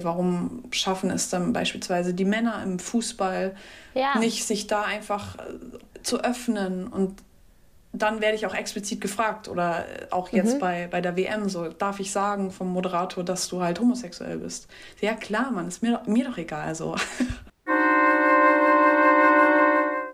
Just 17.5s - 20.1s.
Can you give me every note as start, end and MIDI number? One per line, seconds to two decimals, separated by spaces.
17.68 20.08 62
17.68 20.08 63
17.68 20.08 66
17.68 20.08 72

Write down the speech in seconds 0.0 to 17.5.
warum schaffen es dann beispielsweise die Männer im Fußball ja. nicht, sich da einfach äh, zu öffnen und dann werde ich auch explizit gefragt oder auch jetzt mhm. bei, bei der WM so, darf ich sagen vom Moderator, dass du halt homosexuell bist? Ja klar, Mann, ist mir, mir doch egal so.